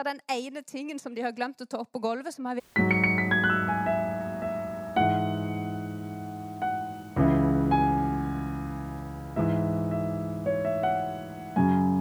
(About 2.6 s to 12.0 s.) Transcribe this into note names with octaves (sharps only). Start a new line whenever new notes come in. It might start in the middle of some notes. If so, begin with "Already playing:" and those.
G#2 F#3 B6
C#7
C#7
B6
G#6
F#6
E6
G#5
E5
E5
G#2 E3 F#5
F#5
C#2 C#3 E3
G#5
G#2 E3 E5
E5
C#5
E5
F#5
F#2 C#3 F#3 G#5